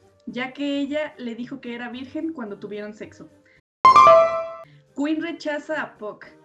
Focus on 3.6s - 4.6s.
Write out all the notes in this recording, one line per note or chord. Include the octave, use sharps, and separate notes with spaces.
C6
D6
E5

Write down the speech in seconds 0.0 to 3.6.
ya que ella le dijo que era virgen cuando tuvieron sexo.